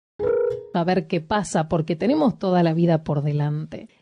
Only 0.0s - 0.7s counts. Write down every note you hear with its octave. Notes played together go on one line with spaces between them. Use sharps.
G#4 A#4 B4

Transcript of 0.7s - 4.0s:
a ver qué pasa, porque tenemos toda la vida por delante